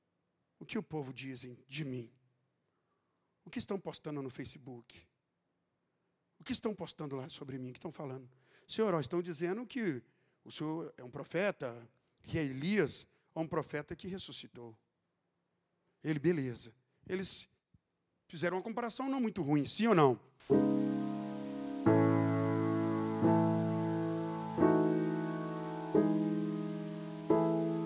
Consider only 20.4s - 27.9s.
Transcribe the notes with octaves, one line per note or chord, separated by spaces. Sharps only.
C#3 G#3 B3 D#4
A2 E3 A3 C#4
A2 E3 A3
E3 A3 D#4 F#4
E3 G#3 D#4 G#4
E3 A3 E4 G#4